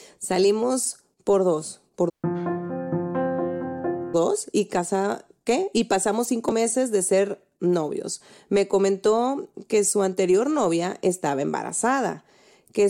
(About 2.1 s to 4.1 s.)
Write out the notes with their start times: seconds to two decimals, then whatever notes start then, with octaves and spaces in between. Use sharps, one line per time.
2.24 F3
2.46 F4
2.69 C4
2.92 F3
3.15 C4
3.38 F4
3.61 C4
3.84 F4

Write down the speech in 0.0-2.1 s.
Salimos por dos, por